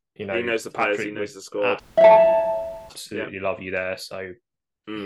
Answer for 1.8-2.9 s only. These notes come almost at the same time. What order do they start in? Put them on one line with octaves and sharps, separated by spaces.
E5 C#5 A5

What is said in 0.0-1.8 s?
You know, he knows the players. He knows the squad.